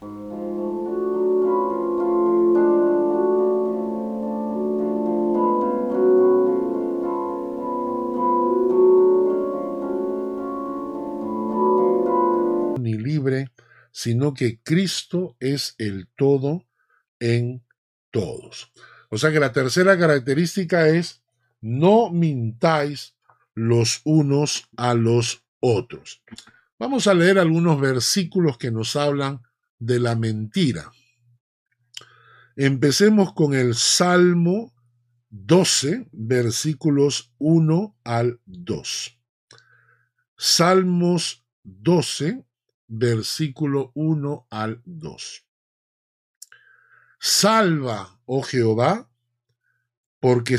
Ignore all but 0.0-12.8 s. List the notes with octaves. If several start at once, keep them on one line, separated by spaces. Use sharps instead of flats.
G#2
F3 G#3
A3
D4 F#4
F#3
C#4 F4 B4
F3
A3 F4
F3
G#3 D4 G#4
A3
D4 F#4
C#3
F3 A3
F3
A3 D4
F#2
D3 F3 A3
F3
G#3 B3
C#3
F#3 C#4 F#4
A2
F3 A3
G#3
B3 F4 A4
C#3
F3 G#3 B3
A2
F3 B3
B2
F#3 A3
D3
G#3 C#4
F3
A3 C#4 F#4
G#3
C#4 F4
D3
F3 A3
A2
F#3 B3 D4
F3
A3 F4 B4
D3
G#3